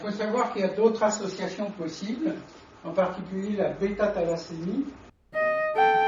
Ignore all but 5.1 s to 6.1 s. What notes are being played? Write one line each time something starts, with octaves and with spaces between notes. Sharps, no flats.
D#5
A4 G5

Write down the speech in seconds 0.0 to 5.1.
faut savoir qu'il y a d'autres associations possibles, en particulier la bêta-thalassémie,